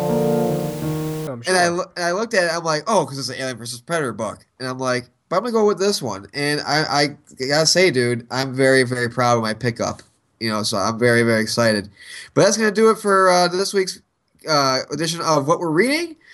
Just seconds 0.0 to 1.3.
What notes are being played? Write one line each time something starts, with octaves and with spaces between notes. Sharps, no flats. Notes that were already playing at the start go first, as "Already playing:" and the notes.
Already playing: D3 F3
A#3
D#3
D#3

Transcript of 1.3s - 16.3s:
I'm sure. And I, and I looked at it, I'm like, oh, because it's an Alien versus Predator book. And I'm like, but I'm going to go with this one. And I, I got to say, dude, I'm very, very proud of my pickup. You know, so I'm very, very excited. But that's going to do it for uh, this week's uh, edition of What We're Reading.